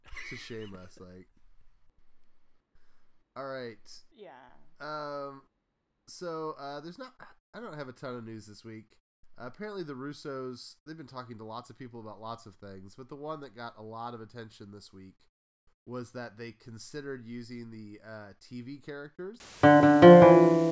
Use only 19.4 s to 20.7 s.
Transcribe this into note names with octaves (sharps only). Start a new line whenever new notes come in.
D3
D3
F3
E3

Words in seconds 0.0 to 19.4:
to shame us. Like, all right. Yeah. Um. So uh, there's not. I don't have a ton of news this week. Uh, apparently, the Russos they've been talking to lots of people about lots of things, but the one that got a lot of attention this week was that they considered using the uh, TV characters.